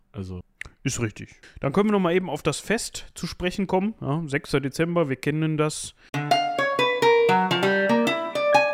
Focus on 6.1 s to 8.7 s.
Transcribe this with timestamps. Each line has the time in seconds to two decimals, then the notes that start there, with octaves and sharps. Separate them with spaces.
6.14 D3
6.31 F5
6.58 C#5
6.79 B4
7.02 A#4
7.29 F#3
7.51 F3
7.63 G3
7.89 A#3
8.07 E4
8.35 D5
8.54 G#5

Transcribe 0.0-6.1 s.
Also. Ist richtig. Dann können wir noch mal eben auf das Fest zu sprechen kommen. Ja, 6. Dezember, wir kennen das.